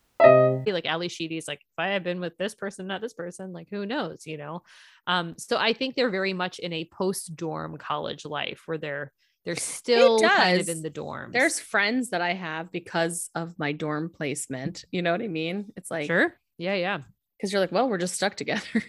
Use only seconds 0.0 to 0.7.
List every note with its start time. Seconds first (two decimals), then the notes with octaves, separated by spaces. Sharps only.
0.20 E5
0.24 C3 D#5